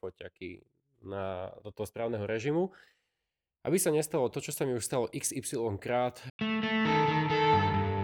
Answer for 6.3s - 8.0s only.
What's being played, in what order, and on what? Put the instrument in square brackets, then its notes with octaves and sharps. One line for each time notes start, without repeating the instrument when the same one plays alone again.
[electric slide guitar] A3
A3
[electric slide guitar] D#3 [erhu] A4
[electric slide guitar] D#3
[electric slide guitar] D#3 [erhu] A4
[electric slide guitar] G2
G2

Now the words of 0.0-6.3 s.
foťaky na, do toho správneho režimu. Aby sa nestalo to, čo sa mi už stalo XY krát,